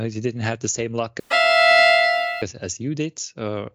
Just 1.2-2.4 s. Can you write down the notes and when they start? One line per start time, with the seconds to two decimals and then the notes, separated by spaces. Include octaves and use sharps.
1.31 E5 F5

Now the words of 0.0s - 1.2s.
know you didn't have the same luck